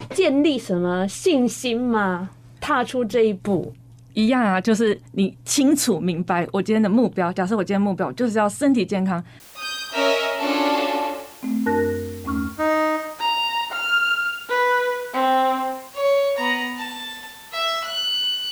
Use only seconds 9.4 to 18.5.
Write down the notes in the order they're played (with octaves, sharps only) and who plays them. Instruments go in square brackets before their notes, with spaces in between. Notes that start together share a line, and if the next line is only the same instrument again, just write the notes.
[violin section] D#6 G6
C#4 A#4 D#5 E5
C#4 D4 F4 F#4 A4
[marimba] A3 C4
F#2 D4 A#4 A5 F#6 A#6
D#2 A3 C#4 C#6 F6
[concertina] D#4
[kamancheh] A#5
F6
B4
C4
[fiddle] C#5
B3 A#5
A5
E5
F#6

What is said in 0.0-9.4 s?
建立什么信心吗？踏出这一步。一样啊，就是你清楚明白我今天的目标。假设我今天目标就是要身体健康，